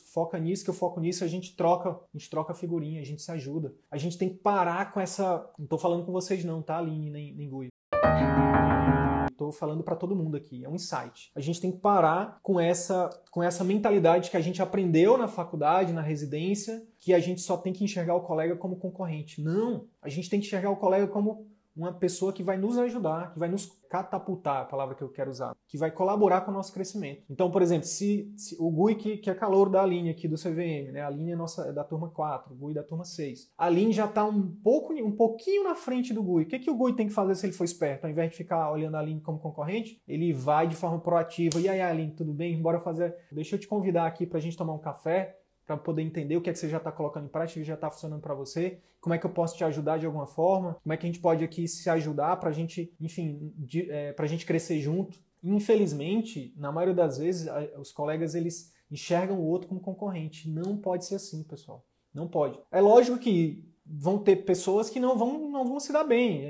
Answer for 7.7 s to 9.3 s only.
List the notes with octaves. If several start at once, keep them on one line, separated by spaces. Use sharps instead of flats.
D5
D#2 D#5
C#3
C#3
D#2
D#2
C#3
C#3